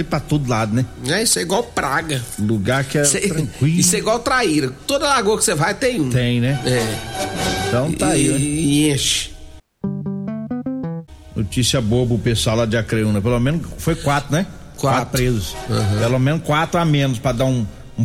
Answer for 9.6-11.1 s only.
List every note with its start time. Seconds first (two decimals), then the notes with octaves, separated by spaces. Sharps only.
9.83 G2 D3 G3
10.06 G3
10.28 A3
10.51 B3
10.66 C4
10.83 E3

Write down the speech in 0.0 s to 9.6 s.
tem pra todo lado, né? É, isso é igual praga. Lugar que é Isso é, tranquilo. isso é igual traíra. Toda lagoa que você vai tem um. Tem, né? É. Então tá aí, e, né? e enche.